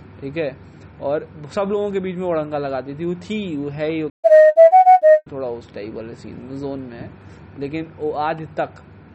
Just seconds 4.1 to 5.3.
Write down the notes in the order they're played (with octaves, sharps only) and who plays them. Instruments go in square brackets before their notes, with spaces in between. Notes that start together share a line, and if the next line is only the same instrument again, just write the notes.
[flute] E5
D#5
E5
F#5
F#5
D#5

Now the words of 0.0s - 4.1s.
ठीक है? और सब लोगों के बीच में उड़ंगा लगाती थी। वो थी, वो है ही वो